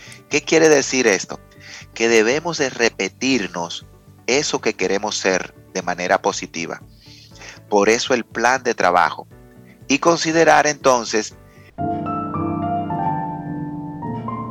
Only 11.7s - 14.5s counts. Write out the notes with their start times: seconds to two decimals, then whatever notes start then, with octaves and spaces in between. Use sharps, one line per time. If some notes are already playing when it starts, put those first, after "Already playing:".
11.78 G2 E3 A3 F5
12.06 E6
12.34 G2 E3 A3 D6
12.62 F5
12.90 E2 D3 F3 A5
12.99 G5
13.06 A5
13.46 E2 D3 F3
14.02 A#2 A3 C4 A#5
14.28 C6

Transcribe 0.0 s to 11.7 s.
¿Qué quiere decir esto? Que debemos de repetirnos eso que queremos ser de manera positiva. Por eso el plan de trabajo. Y considerar entonces